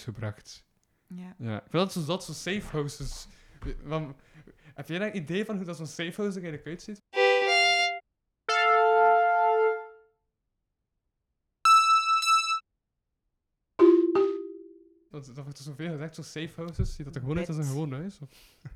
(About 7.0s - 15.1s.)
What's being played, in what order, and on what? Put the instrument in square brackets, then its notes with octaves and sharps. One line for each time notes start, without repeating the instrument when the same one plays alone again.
[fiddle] G4 B4
F5
[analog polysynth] A4 F5
[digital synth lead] E6
E6
[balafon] E4 F4 G4
G4